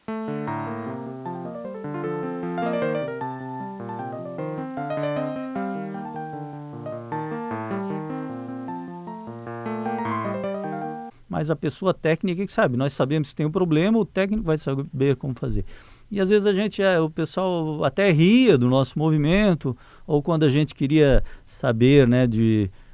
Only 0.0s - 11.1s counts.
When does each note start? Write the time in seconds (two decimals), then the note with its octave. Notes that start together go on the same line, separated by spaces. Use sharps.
0.08 A3
0.28 D3
0.47 A2 A#5
0.67 A#3
0.86 C3
1.06 C3
1.26 F3 A5
1.35 G5
1.45 A#3 D#5
1.55 D5
1.64 G3 C5
1.74 A4
1.84 D3
1.94 F4
2.04 F3 A4
2.23 C4
2.43 F3
2.58 F5
2.62 A#3 D#5
2.73 D5
2.82 D#3 C5
2.95 D5
3.01 C3
3.08 A#4
3.21 C3 A5
3.40 C3
3.60 G3
3.80 A#2
3.89 A5
3.99 C3 G5
4.13 D#5
4.19 F3
4.25 D5
4.38 D#3 C5
4.58 C4
4.77 D3 F5
4.90 D#5
4.97 D3
5.03 D5
5.16 C4 D#5
5.36 C4
5.55 G3 F5
5.75 D#3
5.94 A#3 G5
6.05 A5
6.14 D#3 G5
6.33 D3
6.53 D3
6.73 A#2
6.86 D#5
6.92 A#2
7.12 D#3 A5
7.31 A#3
7.51 A2
7.71 G3
7.90 D#3
8.10 C4
8.29 A#2
8.48 C4
8.68 F3 A5
8.88 F3
9.07 A3 A#5
9.27 A#2
9.47 A#2
9.66 A3
9.86 A#3 G5
9.98 A#5
10.05 A2
10.11 C6
10.25 G3 D#5
10.34 C5
10.44 G3 D5
10.54 D#5
10.64 D#3 G5
10.72 F5
10.82 A#3 G5